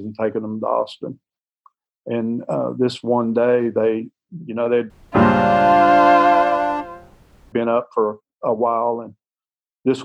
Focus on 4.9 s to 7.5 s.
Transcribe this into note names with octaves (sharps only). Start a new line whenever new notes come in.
C#2 G2 A#2 D4 F4 C5 F5